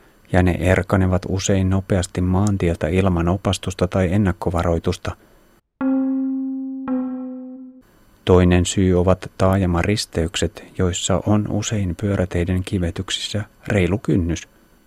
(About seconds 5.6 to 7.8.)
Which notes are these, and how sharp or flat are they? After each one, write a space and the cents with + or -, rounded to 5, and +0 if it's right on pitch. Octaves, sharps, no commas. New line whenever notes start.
C4 +25
C4 -40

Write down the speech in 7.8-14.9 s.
Toinen syy ovat taajamaristeykset, joissa on usein pyöräteiden kivetyksissä reilu kynnys.